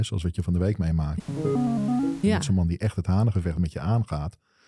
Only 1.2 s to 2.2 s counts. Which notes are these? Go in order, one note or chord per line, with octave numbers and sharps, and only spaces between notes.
C#3
D#3
C#3 G#4
B3
A#3
G#3
B3
E3 C#4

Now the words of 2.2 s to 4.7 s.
Ja. Met zo'n man die echt het hanengevecht met je aangaat.